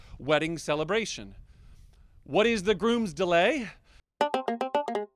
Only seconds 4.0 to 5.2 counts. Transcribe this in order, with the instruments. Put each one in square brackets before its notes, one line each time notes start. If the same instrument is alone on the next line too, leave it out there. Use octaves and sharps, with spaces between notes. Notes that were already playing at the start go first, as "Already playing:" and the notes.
[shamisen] D4
C4
A#3
C4
D4
A#3
G#3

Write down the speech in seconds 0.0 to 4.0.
wedding celebration. What is the groom's delay?